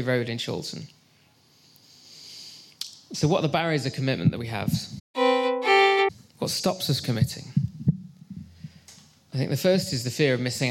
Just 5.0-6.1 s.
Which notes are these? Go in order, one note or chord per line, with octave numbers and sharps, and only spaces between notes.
C4 B4
G4 A4